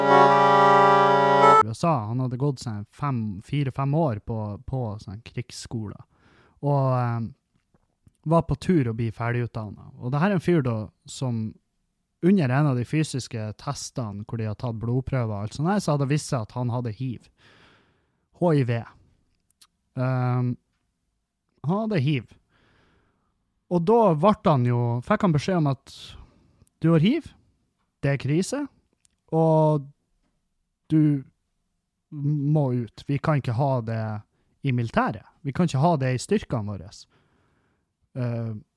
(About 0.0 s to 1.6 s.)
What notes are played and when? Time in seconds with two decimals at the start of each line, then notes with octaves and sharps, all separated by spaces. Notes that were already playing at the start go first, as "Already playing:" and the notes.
Already playing: C#3 G3 C#4
0.10 F#4
0.29 G4
1.41 A4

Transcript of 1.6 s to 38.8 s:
USA. Han hadde gått sånn fire-fem år på, på sånn krigsskole, og um, var på tur å bli ferdigutdanna. Og det her er en fyr da som under en av de fysiske testene hvor de har tatt blodprøver, og alt sånt, her, så hadde det vist seg at han hadde hiv. HIV. Um, han hadde hiv. Og da ble han jo, fikk han beskjed om at du har hiv, det er krise, og du må ut. Vi kan ikke ha det i militæret. Vi kan ikke ha det i styrkene våre. Uh,